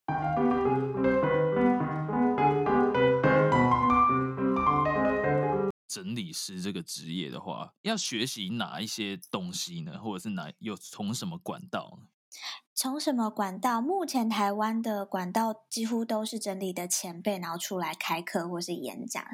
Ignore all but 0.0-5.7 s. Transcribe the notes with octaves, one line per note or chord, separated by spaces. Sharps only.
D#3 G5
F5
B3 G4
G4
C3 G#4
G3 C4
C5
D#3 B4
G3 B3
D#3
G#3 B3
D3 G#4
G#3 B3 G4
C3 B4
D#3 G#3 C4 C5
B2 B5
C6
B3
D6
C3
G3 C4
D6
D3 C6
D#5
G#3 C4
D#5
D3 C5
G#4
G3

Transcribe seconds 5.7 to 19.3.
整理师这个职业的话，要学习哪一些东西呢？或者是哪有从什么管道呢？从什么管道？目前台湾的管道几乎都是整理的前辈，然后出来开课或是演讲。